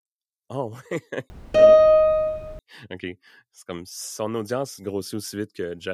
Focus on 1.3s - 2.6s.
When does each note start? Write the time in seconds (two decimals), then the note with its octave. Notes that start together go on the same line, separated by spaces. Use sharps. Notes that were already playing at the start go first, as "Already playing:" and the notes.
1.54 D#5